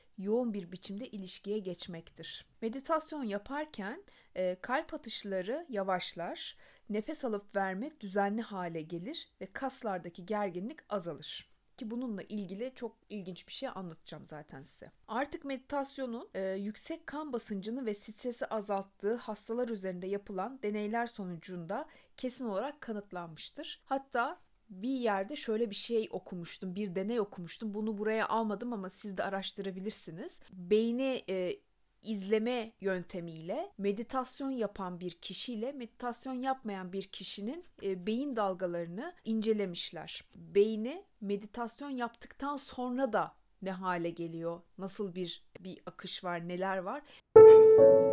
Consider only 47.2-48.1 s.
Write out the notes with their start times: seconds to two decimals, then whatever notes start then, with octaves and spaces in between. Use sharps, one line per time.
47.36 A4
47.78 C#5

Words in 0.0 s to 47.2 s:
yoğun bir biçimde ilişkiye geçmektir. Meditasyon yaparken e, kalp atışları yavaşlar, nefes alıp verme düzenli hale gelir ve kaslardaki gerginlik azalır. Ki bununla ilgili çok ilginç bir şey anlatacağım zaten size. Artık meditasyonun e, yüksek kan basıncını ve stresi azalttığı hastalar üzerinde yapılan deneyler sonucunda kesin olarak kanıtlanmıştır. Hatta bir yerde şöyle bir şey okumuştum, bir deney okumuştum. Bunu buraya almadım ama siz de araştırabilirsiniz. Beyni e, izleme yöntemiyle meditasyon yapan bir kişiyle meditasyon yapmayan bir kişinin e, beyin dalgalarını incelemişler. Beyni meditasyon yaptıktan sonra da ne hale geliyor, nasıl bir bir akış var, neler var